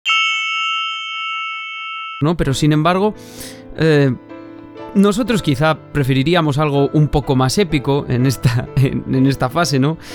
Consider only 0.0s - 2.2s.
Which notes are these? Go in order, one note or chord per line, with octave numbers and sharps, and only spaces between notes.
E6 C#7 E7 F7 G7